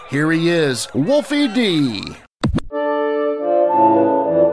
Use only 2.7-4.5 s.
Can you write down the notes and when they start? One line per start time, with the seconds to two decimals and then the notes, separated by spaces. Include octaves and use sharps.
2.72 D4 A4 D5
3.38 F3 D5
3.69 A2 C#3 A5
3.95 B4
4.25 F2 E3 D5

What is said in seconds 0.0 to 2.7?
Here he is, Wolfie D.